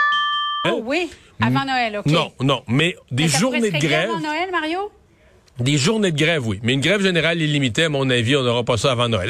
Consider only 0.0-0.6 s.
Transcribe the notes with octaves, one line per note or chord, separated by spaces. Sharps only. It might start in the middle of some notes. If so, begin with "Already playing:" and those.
Already playing: D6 A6
G7
G7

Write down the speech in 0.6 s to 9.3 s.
Ah oui, avant Noël, OK. Non, non. Mais des Mais ça pourrait journées de grève. avant Noël, Mario? Des journées de grève, oui. Mais une grève générale illimitée, à mon avis, on n'aura pas ça avant Noël.